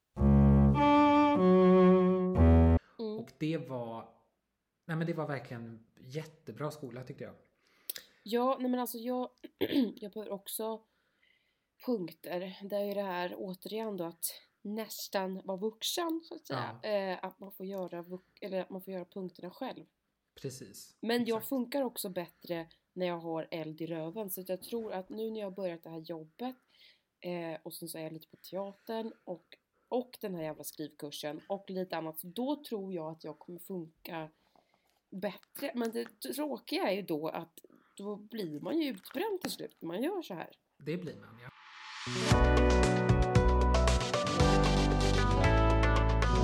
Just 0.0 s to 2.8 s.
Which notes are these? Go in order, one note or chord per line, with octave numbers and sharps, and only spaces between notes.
C#2
D4
F#3
E2